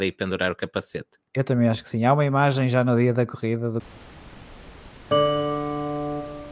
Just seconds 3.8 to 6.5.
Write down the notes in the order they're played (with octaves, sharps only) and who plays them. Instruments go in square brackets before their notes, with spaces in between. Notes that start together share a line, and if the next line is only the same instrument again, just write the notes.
[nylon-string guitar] D3 [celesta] D5 D6 F#7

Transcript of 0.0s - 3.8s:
e pendurar o capacete. Eu também acho que sim. Há uma imagem já no dia da corrida do